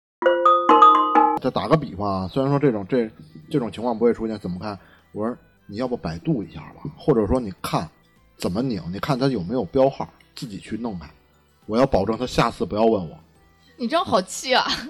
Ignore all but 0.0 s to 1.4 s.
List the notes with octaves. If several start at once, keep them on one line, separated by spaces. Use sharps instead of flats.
F4 C5
D#6
D#4 A#4 C6
D#6
C6
D#4 A#4 G#5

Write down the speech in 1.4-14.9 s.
这打个比方啊，虽然说这种这这种情况不会出现，怎么看？我说你要不百度一下吧，或者说你看怎么拧，你看它有没有标号，自己去弄开。我要保证他下次不要问我。你这样好气啊！